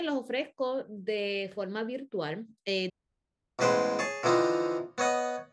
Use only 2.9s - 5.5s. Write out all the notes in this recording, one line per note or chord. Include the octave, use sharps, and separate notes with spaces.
A1 E2 G#3 B4 C5 G5
G#4 C#5 A5
D3 E3 F3 C4 D#4
B3 C#5 D#5 F#5